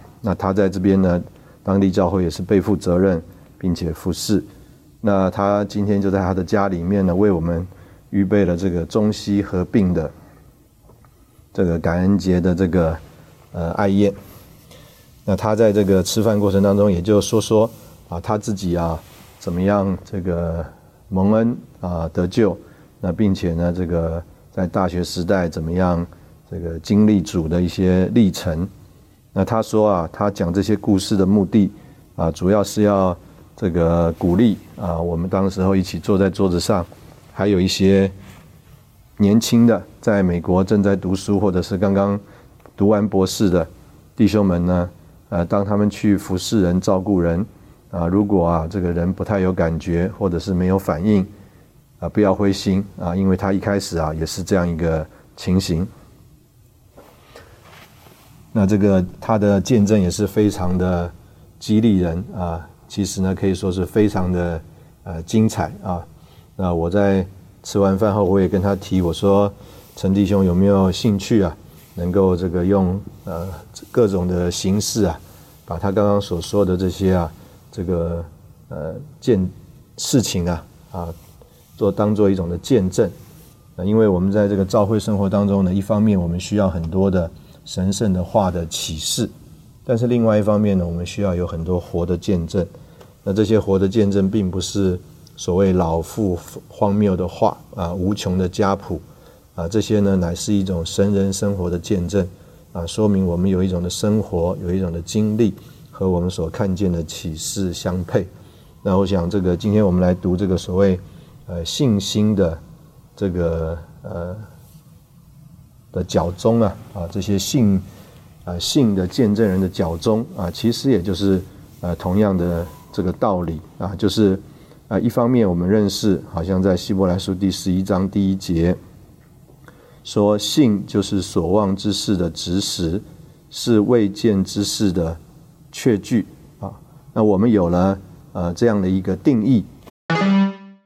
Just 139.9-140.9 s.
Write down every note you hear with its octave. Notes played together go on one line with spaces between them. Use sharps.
E3
G#4
G3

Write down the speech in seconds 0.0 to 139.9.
那他在这边呢，当地教会也是背负责任，并且服侍。那他今天就在他的家里面呢，为我们预备了这个中西合并的这个感恩节的这个呃爱宴。那他在这个吃饭过程当中，也就说说啊他自己啊怎么样这个蒙恩啊得救，那并且呢这个。在大学时代怎么样？这个经历主的一些历程。那他说啊，他讲这些故事的目的啊，主要是要这个鼓励啊，我们当时候一起坐在桌子上，还有一些年轻的在美国正在读书或者是刚刚读完博士的弟兄们呢，呃，当他们去服侍人、照顾人啊，如果啊这个人不太有感觉或者是没有反应。啊，不要灰心啊，因为他一开始啊也是这样一个情形。那这个他的见证也是非常的激励人啊，其实呢可以说是非常的呃精彩啊。那我在吃完饭后，我也跟他提，我说陈弟兄有没有兴趣啊，能够这个用呃各种的形式啊，把他刚刚所说的这些啊，这个呃见事情啊啊。做当做一种的见证，啊，因为我们在这个教会生活当中呢，一方面我们需要很多的神圣的话的启示，但是另外一方面呢，我们需要有很多活的见证。那这些活的见证，并不是所谓老妇荒谬的话啊，无穷的家谱啊，这些呢，乃是一种神人生活的见证啊，说明我们有一种的生活，有一种的经历和我们所看见的启示相配。那我想，这个今天我们来读这个所谓。呃，信心的这个呃的脚中啊啊，这些信啊信的见证人的脚中啊，其实也就是呃同样的这个道理啊，就是啊一方面我们认识，好像在希伯来书第十一章第一节说，信就是所望之事的指使，是未见之事的确据啊。那我们有了呃这样的一个定义。